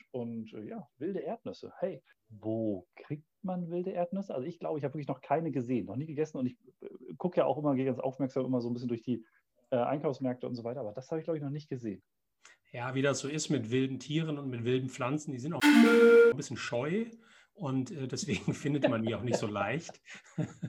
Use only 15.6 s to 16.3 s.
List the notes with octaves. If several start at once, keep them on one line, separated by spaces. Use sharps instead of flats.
D4
A#3
A#4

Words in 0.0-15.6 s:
Und äh, ja, wilde Erdnüsse. Hey, wo kriegt man wilde Erdnüsse? Also ich glaube, ich habe wirklich noch keine gesehen, noch nie gegessen und ich äh, gucke ja auch immer, gehe ganz aufmerksam immer so ein bisschen durch die äh, Einkaufsmärkte und so weiter. Aber das habe ich, glaube ich, noch nicht gesehen. Ja, wie das so ist mit wilden Tieren und mit wilden Pflanzen, die sind auch